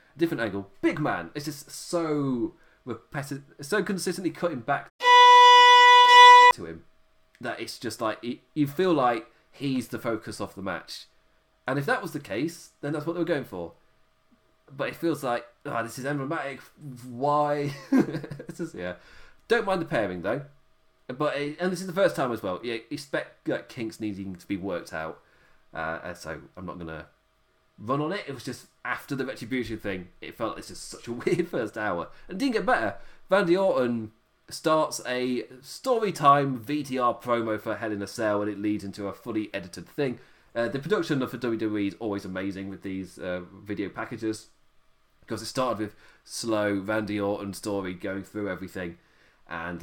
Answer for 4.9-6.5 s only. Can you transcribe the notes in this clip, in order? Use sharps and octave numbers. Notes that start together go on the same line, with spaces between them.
B4
B4